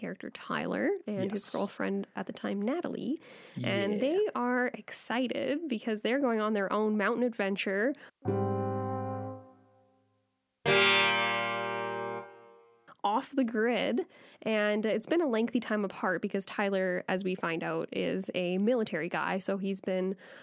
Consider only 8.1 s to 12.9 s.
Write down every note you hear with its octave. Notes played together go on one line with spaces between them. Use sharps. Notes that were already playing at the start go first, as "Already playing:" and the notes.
G#2 G3 C4
A#2 G3 A#3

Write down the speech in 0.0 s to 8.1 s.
character Tyler and his girlfriend at the time Natalie, and they are excited because they're going on their own mountain adventure